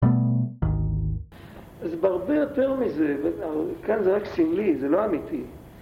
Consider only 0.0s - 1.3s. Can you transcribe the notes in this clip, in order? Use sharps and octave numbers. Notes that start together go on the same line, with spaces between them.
B2 G3 A3 B3
G#1 D2 D#3